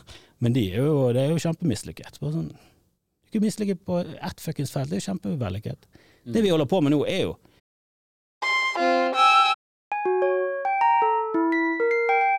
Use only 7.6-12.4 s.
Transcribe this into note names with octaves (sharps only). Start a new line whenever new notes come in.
C6
C4 F4
G5 G#5 E6
G#5
F#4
C#5
G5
A#5
A4
E4
B6
A#4
C7
G5
G5